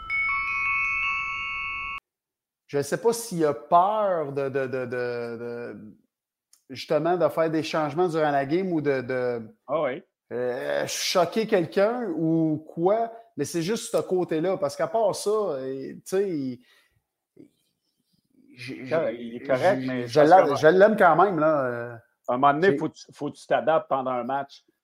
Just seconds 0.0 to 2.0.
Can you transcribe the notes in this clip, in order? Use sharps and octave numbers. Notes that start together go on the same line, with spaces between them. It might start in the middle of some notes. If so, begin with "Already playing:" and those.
Already playing: E6
C#7
C#6 D7
D#7
C#6 E7
E7
C#6 F7